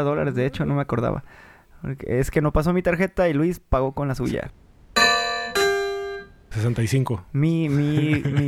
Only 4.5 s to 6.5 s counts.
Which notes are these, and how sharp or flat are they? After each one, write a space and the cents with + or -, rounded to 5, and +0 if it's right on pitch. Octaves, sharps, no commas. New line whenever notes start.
A#3 +0 B4 +30 D5 -5
G4 +25 F5 +0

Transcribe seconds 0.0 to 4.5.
dólares, de hecho, no me acordaba. Es que no pasó mi tarjeta y Luis pagó con la suya.